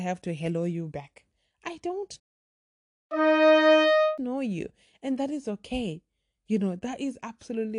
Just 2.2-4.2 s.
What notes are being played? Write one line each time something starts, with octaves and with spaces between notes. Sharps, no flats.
D#4 D#5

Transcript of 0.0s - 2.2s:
have to hello you back. I don't